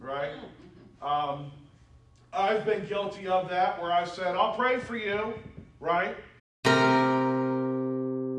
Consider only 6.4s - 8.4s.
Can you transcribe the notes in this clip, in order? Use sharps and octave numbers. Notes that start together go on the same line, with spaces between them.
C3 A#4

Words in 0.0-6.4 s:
Right? Um, I've been guilty of that where I've said, I'll pray for you right?